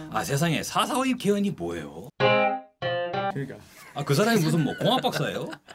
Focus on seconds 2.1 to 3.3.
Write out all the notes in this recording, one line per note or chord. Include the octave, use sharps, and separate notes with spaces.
G#3 C4
F3
G3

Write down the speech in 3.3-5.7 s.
그러니까 아그 사람이 무슨 뭐 공학 박사예요?